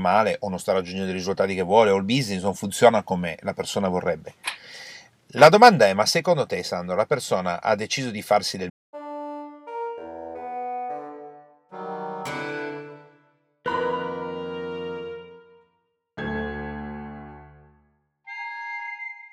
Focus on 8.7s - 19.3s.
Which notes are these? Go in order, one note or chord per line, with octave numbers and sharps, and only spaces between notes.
D4
A#4
E2
B3
D3
D#3 F#3 G3
D3 D4 E4 B4
F2 D#3 A#3 A#4 B4 A#5 B5 F#6
D2 A3 G#6
G#5 A#5 C7